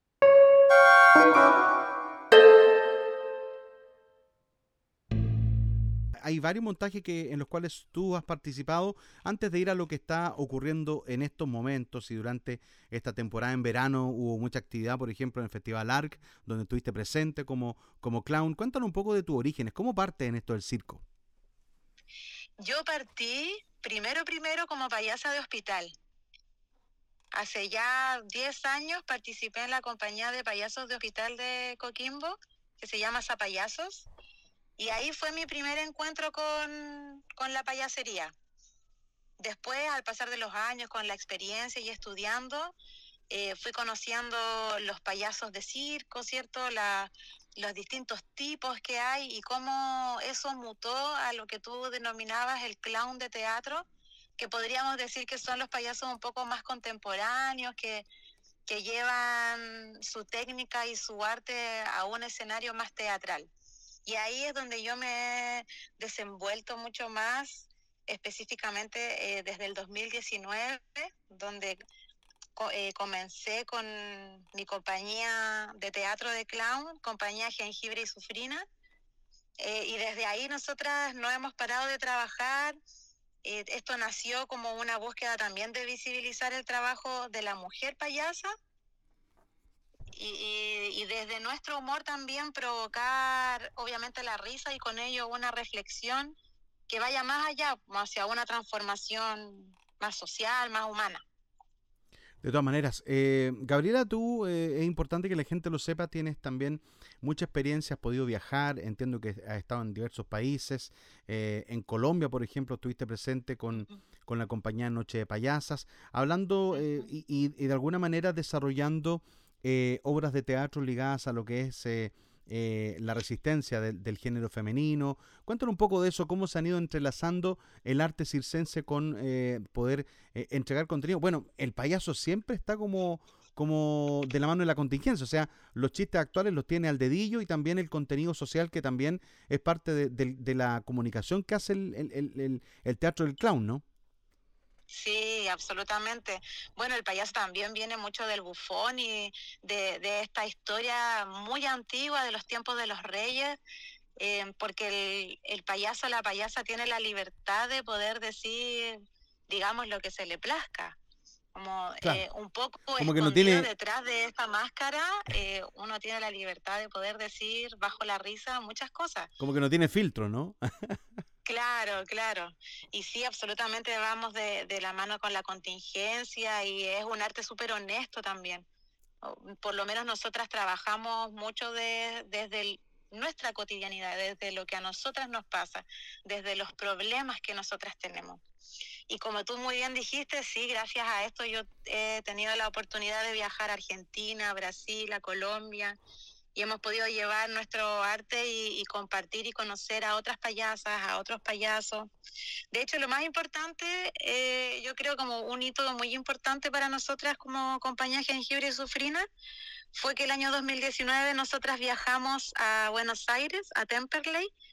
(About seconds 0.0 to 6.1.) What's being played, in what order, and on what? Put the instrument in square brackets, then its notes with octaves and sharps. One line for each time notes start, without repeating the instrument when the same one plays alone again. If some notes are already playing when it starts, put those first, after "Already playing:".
[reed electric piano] C#5
[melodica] F5 G5 C#6
[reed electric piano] D#4 B4
[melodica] C#4 E4 F#4 [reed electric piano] D6
[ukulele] A4 C5 D#5
[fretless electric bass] A1